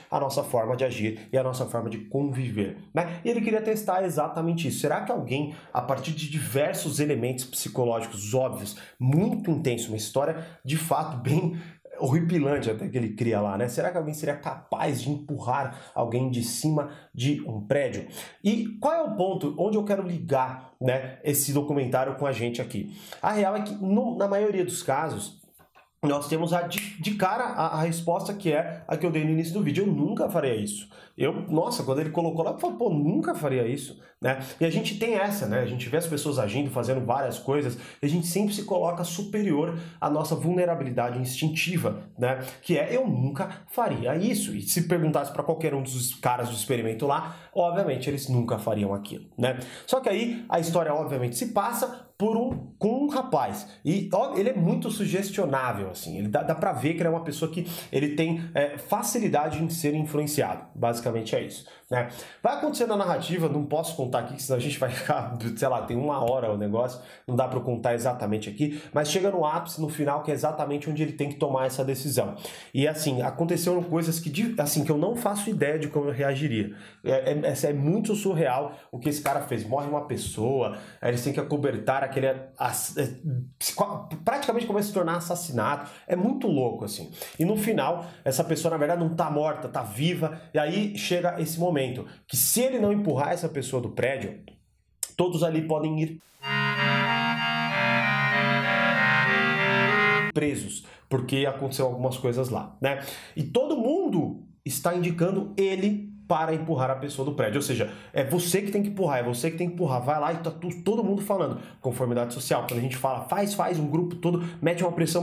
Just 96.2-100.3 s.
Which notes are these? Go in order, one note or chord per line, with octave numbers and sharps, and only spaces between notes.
C#3 G#3 A#5
C#3 G3 A#3 A#5
D#3 A#3 A#5
D#3 A#3 A#5
C3 G3 A#3 G#5
C#3 G#3 G5
C#3 G3 A#3 D#5
D#3 G3 A#3 C#5
C3 D#3 G#3 C5
D#3 A#3 G4
C3 G3 A#3
D#3 G#3 G#4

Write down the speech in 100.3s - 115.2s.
presos, porque aconteceu algumas coisas lá, né? E todo mundo está indicando ele para empurrar a pessoa do prédio. Ou seja, é você que tem que empurrar, é você que tem que empurrar. Vai lá e tá todo mundo falando. Conformidade social. Quando a gente fala, faz, faz, um grupo todo mete uma pressão